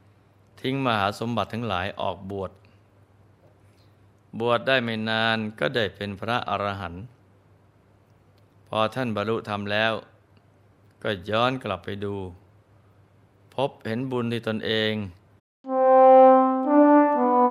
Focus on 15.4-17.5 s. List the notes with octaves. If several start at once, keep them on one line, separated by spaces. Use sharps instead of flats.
C4
D4
B3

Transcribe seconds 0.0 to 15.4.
ทิ้งมหาสมบัติทั้งหลายออกบวชบวชได้ไม่นานก็ได้เป็นพระอรหันต์พอท่านบรรลุธรรมแล้วก็ย้อนกลับไปดูพบเห็นบุญที่ตนเอง